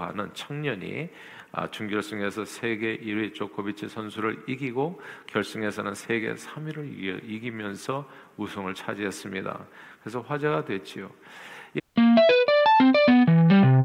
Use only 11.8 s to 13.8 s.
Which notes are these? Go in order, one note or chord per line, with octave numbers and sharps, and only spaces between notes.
A#3
E5
B4
D5
A5
C4
D5
B3
E3
G3
C3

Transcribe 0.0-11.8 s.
하는 청년이 아, 준결승에서 세계 1위 조코비치 선수를 이기고 결승에서는 세계 3위를 이기면서 우승을 차지했습니다. 그래서 화제가 됐지요. 이